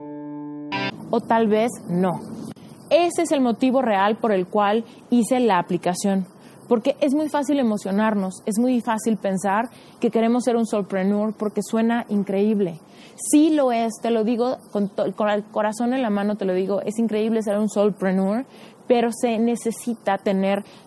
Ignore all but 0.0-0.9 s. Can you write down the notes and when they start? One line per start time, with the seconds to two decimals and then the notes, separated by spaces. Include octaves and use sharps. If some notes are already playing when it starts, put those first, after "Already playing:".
Already playing: D3
0.72 C3 G3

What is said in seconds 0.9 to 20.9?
o tal vez no. Ese es el motivo real por el cual hice la aplicación. Porque es muy fácil emocionarnos, es muy fácil pensar que queremos ser un solpreneur porque suena increíble. Sí lo es, te lo digo con, el corazón en la mano, te lo digo, es increíble ser un solpreneur, pero se necesita tener